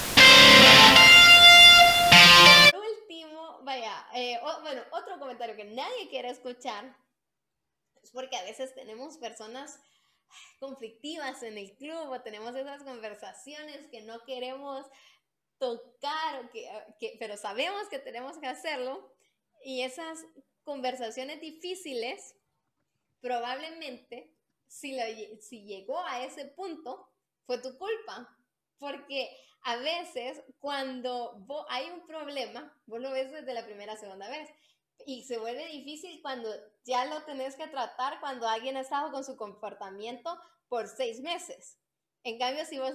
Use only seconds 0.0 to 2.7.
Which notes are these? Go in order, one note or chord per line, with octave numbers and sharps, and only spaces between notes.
C#2 C5
A3 C4
F5
F3
D5